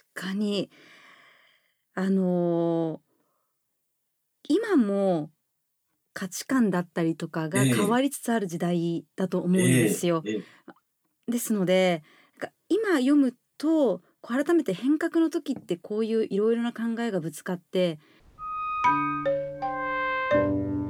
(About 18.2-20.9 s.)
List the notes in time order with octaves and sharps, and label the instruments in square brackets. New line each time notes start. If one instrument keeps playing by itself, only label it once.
[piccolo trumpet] D#6
[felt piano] D3 G6 C#7 [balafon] B5
[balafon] C#5
[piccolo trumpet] C5 [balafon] G5
[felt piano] E1 G2 [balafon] D5